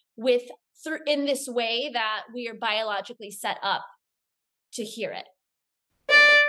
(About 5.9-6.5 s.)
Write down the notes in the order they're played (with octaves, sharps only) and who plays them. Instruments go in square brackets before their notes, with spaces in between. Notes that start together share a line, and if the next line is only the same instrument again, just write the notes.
[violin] D5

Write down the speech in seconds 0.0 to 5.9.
with through in this way that we are biologically set up to hear it